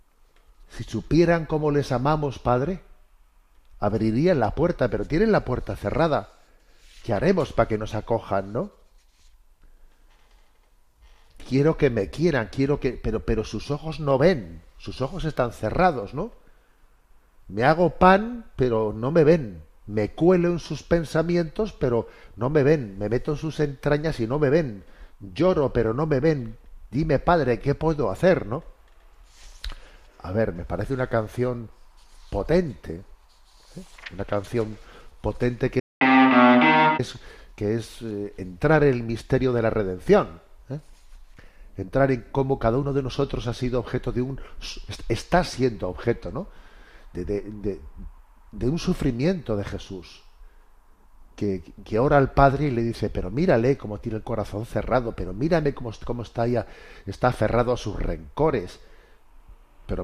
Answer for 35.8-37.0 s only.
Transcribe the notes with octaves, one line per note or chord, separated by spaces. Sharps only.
C3
B2
D#3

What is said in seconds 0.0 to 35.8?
Si supieran cómo les amamos, Padre, abrirían la puerta, pero tienen la puerta cerrada. ¿Qué haremos para que nos acojan, no? Quiero que me quieran, quiero que, pero, pero sus ojos no ven, sus ojos están cerrados, ¿no? Me hago pan, pero no me ven. Me cuelo en sus pensamientos, pero no me ven. Me meto en sus entrañas y no me ven. Lloro, pero no me ven. Dime, padre, ¿qué puedo hacer, no? A ver, me parece una canción potente, ¿eh? una canción potente que